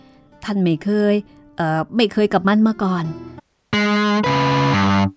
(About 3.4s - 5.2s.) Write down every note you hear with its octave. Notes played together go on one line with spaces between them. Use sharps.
G#3
C#3 B4
G2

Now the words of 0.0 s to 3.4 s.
ท่านไม่เคยเอ่อ ไม่เคยกับมันมาก่อน